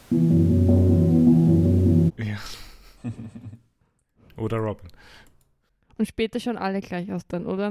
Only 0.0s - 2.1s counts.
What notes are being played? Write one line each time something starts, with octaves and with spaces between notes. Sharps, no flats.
E3
F#2
F#2
F#2
E3
B3
E3
F#2
F#2
E3